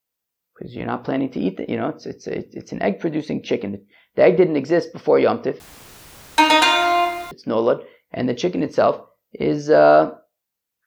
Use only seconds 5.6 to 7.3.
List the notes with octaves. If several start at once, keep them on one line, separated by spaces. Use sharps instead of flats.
D#4
D#4
F4